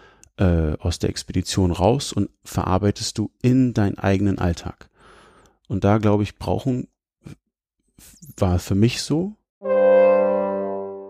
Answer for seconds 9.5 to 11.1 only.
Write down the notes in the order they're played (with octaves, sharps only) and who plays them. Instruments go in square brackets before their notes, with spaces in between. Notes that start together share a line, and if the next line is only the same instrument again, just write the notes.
[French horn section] G2 G3 C5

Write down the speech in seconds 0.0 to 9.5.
äh, aus der Expedition raus und verarbeitest du in deinen eigenen Alltag. Und da glaube ich, brauchen, war für mich so,